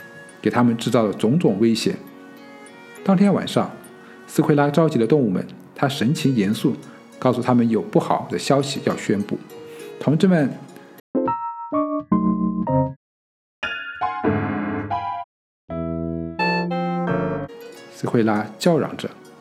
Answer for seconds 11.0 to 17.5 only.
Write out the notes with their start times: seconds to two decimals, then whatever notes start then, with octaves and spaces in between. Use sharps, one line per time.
11.15 C4 D#4 F4 A4 C5
11.28 A#5 E6
11.72 D4 D#5 C#6 D6
12.12 C2 F#3 A3 D#4 C6
12.67 F2 C#3 C4 C5 D#5 A#5
13.63 F6 F#6 G#6 A6 D#7 F7
14.01 F#5 G#5 C6
14.24 F2 G#2 D3 A3
14.90 F5 G5 G#5 B5
15.70 E2 E4
16.39 C2 F3 A5
16.71 C4 C5
17.07 G1 A3 A#3 C#4 G6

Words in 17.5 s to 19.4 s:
斯奎拉叫嚷着，